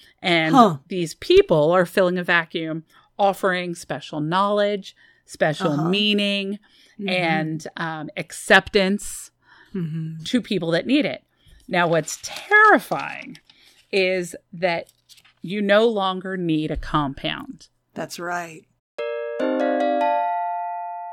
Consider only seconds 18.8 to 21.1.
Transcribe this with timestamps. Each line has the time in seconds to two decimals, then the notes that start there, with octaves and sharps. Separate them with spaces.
18.98 A#4 D5
19.40 C4 D#4 G4 C5 D#5
19.60 D5 F5
19.80 D5 F5
20.01 F5 A5